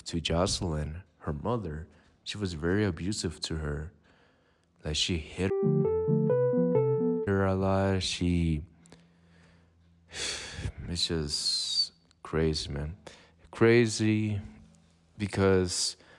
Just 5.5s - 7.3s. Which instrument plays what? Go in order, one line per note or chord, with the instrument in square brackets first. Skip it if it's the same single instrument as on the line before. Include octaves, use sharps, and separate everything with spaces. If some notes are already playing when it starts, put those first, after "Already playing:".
Already playing: [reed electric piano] G4
D3 F3 A3
F2 A4
D3 F3 A3
C3 B4
F3 B3
C3 A4
F3 B3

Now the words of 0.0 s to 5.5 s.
to Jocelyn, her mother. She was very abusive to her. Like she hit